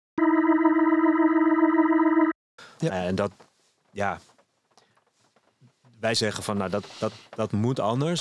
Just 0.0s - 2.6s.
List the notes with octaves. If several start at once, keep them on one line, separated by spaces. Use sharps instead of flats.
D#4 E4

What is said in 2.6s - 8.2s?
Ja. Uh, en dat, ja, wij zeggen van nou dat, dat, dat moet anders.